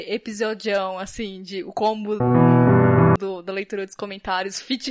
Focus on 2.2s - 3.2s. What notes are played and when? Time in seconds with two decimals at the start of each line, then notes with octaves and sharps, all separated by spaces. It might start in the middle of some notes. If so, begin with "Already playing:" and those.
Already playing: B2
2.34 E3
2.67 G2
2.98 E3